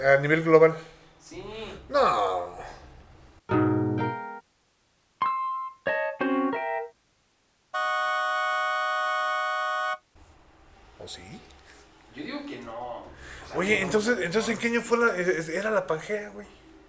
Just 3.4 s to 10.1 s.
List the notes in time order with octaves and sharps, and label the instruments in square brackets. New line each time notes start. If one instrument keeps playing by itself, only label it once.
[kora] G#2 B2 A#4
A#4 F5 G5
[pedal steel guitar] C6 E6
C#5 D#5 A5
C4 C#4 F#4 C5
A#4 E5 G5
[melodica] D#5 F#5 C#6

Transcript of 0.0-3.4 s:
A nivel global. Sí, No.